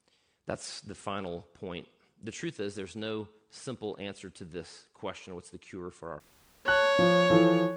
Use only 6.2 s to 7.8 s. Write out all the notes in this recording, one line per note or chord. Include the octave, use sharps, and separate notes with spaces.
C#5 A5 F#6
F3
E3 F3 A4